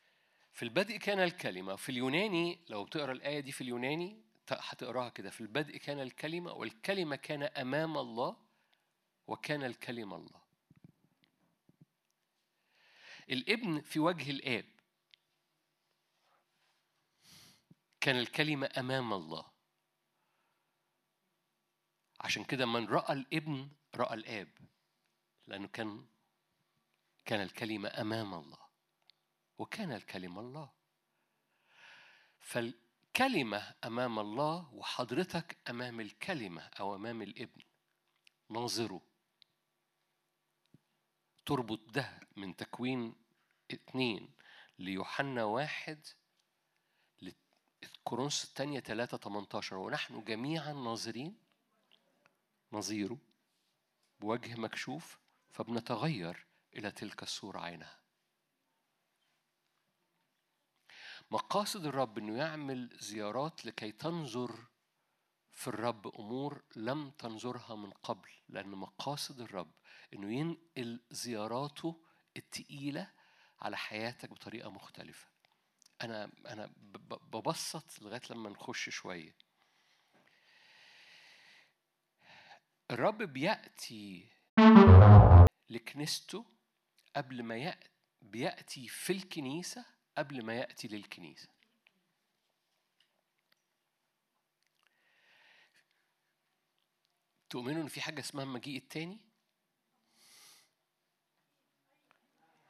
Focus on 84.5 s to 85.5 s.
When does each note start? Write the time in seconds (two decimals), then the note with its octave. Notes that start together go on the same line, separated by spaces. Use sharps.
84.57 A3
84.75 G3
84.87 F#2
85.01 G#2
85.18 A#1
85.30 F2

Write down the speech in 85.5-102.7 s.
لكنيسته قبل ما يأتي بيأتي في الكنيسة قبل ما يأتي للكنيسة. تؤمنوا إن في حاجة اسمها المجيء التاني؟